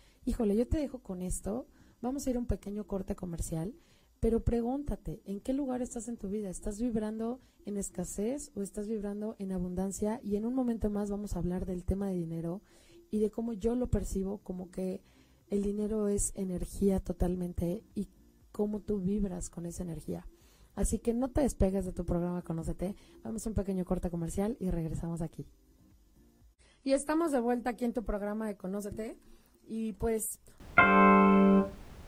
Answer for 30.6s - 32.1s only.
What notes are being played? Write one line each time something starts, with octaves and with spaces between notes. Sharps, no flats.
G3 D4 A4 C5 F5